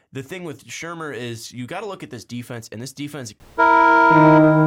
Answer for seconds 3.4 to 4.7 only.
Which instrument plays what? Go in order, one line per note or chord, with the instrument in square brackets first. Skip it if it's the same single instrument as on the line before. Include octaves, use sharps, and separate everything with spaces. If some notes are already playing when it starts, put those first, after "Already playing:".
[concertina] E4 A#4
[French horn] D#3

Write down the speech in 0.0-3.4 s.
the thing with Shurmur is you got to look at this defense, and this defense